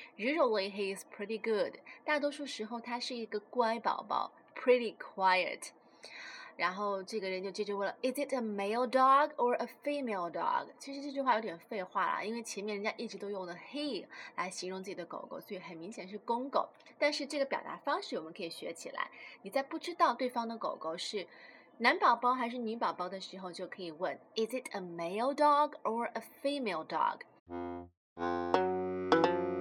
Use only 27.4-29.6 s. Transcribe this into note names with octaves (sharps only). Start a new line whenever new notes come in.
F2
F2
F#2 F#3
E3
F3